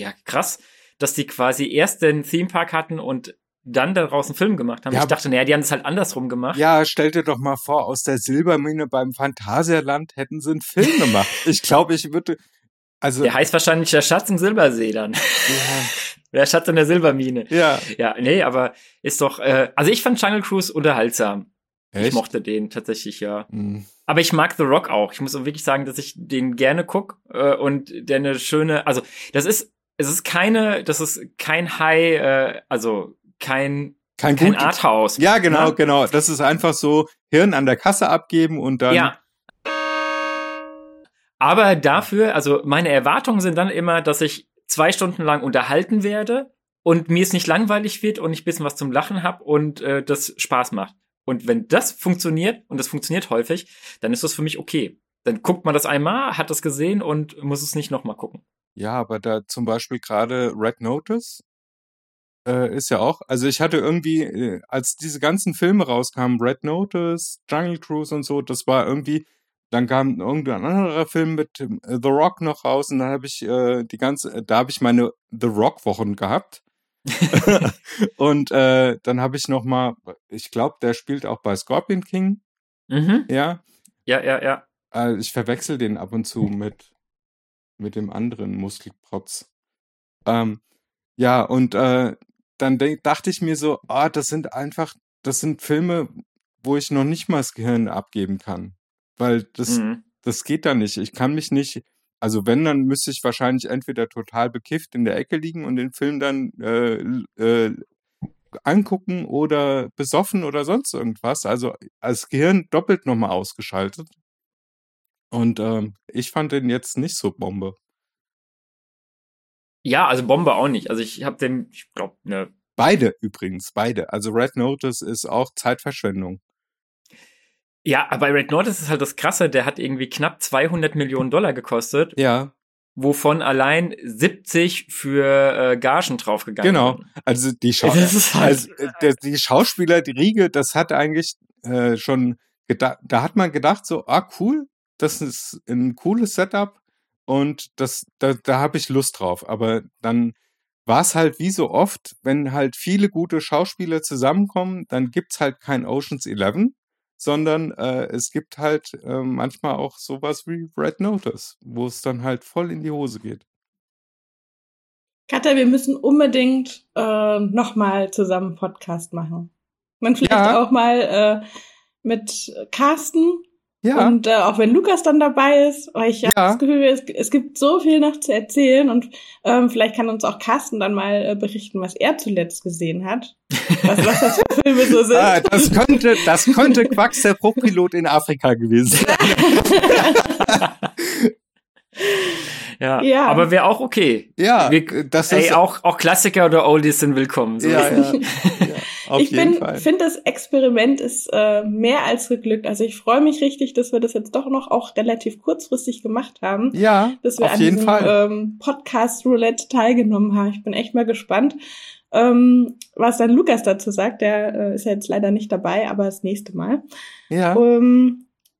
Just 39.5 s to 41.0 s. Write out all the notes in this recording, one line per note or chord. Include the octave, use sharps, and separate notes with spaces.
D#4 C#5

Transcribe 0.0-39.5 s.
ja, krass, dass die quasi erst den Theme Park hatten und dann daraus einen Film gemacht haben. Ja, ich dachte, naja, die haben das halt andersrum gemacht. Ja, stell dir doch mal vor, aus der Silbermine beim Phantasialand hätten sie einen Film gemacht. Ich glaube, ich würde, also, Der heißt wahrscheinlich der Schatz im Silbersee dann. ja, Der Schatz in der Silbermine. ja. Ja, nee, aber ist doch, äh, also ich fand Jungle Cruise unterhaltsam. Ich Echt? mochte den tatsächlich, ja. Hm. Aber ich mag The Rock auch. Ich muss auch wirklich sagen, dass ich den gerne guck äh, und der eine schöne, also das ist, es ist keine, das ist kein High, äh, also kein, Kein, kein. Arthouse. Ja, genau, ne? genau. Das ist einfach so Hirn an der Kasse abgeben und dann. Ja.